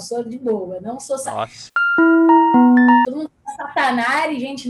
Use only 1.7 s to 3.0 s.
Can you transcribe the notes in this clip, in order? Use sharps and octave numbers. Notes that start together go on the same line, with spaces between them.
F6
E4
A#5
B3
A6
A#5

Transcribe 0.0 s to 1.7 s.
sou de boa. Não sou. Nossa.